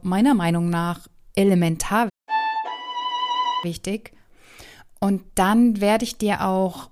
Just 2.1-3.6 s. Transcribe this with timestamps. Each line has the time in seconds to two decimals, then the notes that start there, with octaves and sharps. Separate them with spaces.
2.29 A5
2.66 B5